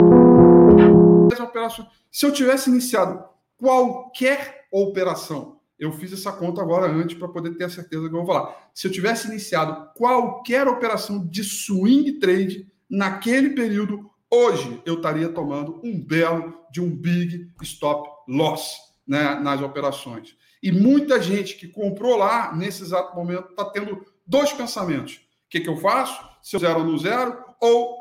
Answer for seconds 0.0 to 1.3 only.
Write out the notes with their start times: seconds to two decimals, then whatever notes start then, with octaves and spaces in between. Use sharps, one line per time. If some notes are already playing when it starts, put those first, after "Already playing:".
Already playing: F3 G#3
0.11 B3
0.38 F3
0.67 G#3
0.94 F3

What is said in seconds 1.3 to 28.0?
as operações? Se eu tivesse iniciado qualquer operação, eu fiz essa conta agora antes para poder ter a certeza que eu vou falar. Se eu tivesse iniciado qualquer operação de swing trade naquele período, hoje eu estaria tomando um belo de um big stop loss né, nas operações. E muita gente que comprou lá, nesse exato momento, está tendo dois pensamentos. O que, que eu faço? Se eu zero no zero, ou